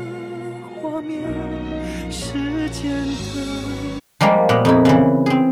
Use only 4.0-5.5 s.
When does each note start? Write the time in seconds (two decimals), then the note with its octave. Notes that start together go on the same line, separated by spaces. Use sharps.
4.21 F3 G3 G#3 A#3
4.49 A#2 B3
4.65 F2 D#4 E4
4.85 C#3 E3
5.26 C4 G#4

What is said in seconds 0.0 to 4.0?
画面时间的